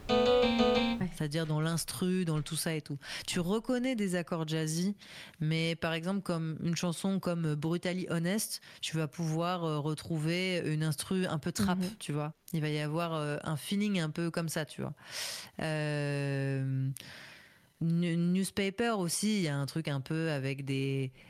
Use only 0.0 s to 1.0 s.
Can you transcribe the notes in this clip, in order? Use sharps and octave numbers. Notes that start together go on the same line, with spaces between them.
A3 B3
B3 C#4
A#3 C4
A3 B3
A#3 C4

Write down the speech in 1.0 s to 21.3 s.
Ouais. c'est-à-dire dans l'instru dans le tout ça et tout tu reconnais des accords jazzy mais par exemple comme une chanson comme Brutally Honest tu vas pouvoir euh, retrouver une instru un peu trap Mhm. tu vois il va y avoir euh, un feeling un peu comme ça tu vois euh, New- Newspaper aussi, il y a un truc un peu avec des.